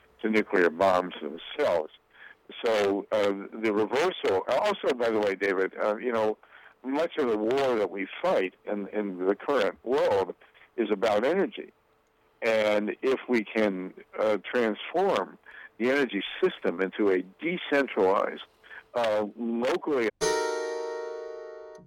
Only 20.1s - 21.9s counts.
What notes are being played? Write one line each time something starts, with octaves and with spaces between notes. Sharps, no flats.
D#4 F#4 G4 A4 A#4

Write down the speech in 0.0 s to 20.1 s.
to nuclear bombs themselves. So uh, the reversal. Also, by the way, David, uh, you know much of the war that we fight in, in the current world is about energy. And if we can uh, transform the energy system into a decentralized, uh, locally